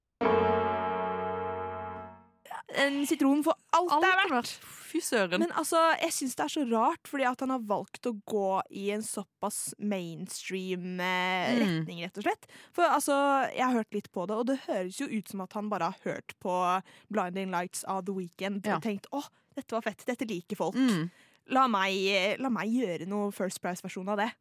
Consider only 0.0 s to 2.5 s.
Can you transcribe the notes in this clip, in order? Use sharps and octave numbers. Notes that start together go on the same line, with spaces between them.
F#2 A3 A#3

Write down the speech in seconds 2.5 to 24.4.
en sitron for alt, Alt det er verdt. Fy søren. Men altså, jeg syns det er så rart, fordi at han har valgt å gå i en såpass mainstream eh, Mm. retning, rett og slett. For altså, jeg har hørt litt på det, og det høres jo ut som at han bare har hørt på Blinding Lights av The Weekend Ja. og tenkt åh, dette var fett, dette liker folk. Mm. La, meg, la meg gjøre noe First Price-versjon av det.